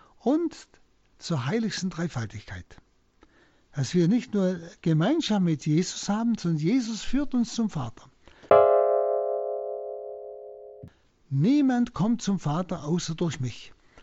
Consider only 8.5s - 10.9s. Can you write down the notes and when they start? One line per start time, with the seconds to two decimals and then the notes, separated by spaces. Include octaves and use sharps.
8.51 G#4 C5 D5 E5 F5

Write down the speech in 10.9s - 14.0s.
Niemand kommt zum Vater außer durch mich.